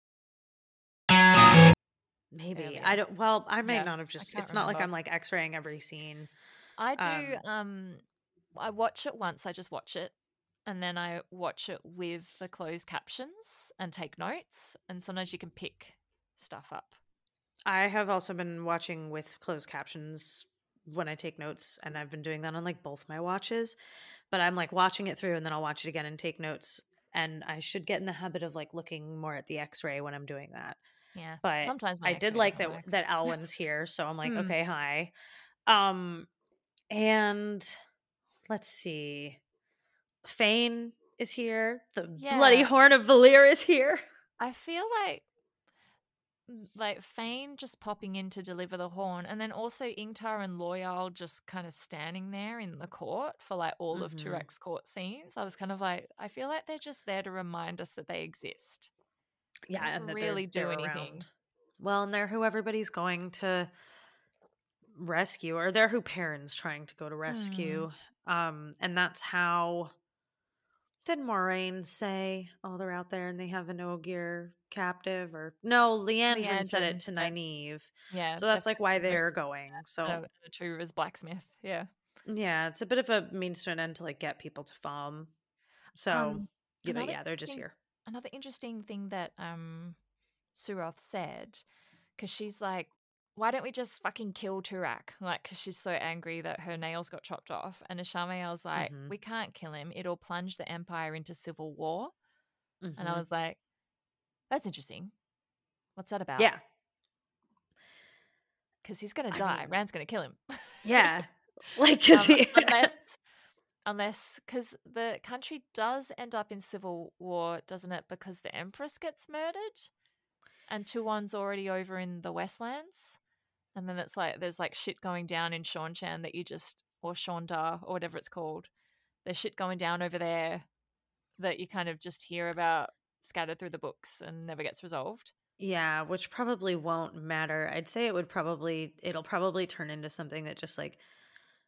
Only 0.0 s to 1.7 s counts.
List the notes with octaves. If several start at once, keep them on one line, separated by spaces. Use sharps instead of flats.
F#3
A#2 F#3 D#6
G#2 E3 C#5